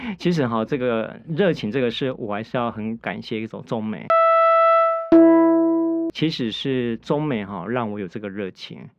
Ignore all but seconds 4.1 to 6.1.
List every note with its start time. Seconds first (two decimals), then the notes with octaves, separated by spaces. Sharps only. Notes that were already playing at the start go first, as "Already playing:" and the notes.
Already playing: E5
5.12 E4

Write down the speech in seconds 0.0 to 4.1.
其实哈，这个热情这个事，我还是要很感谢一种中美。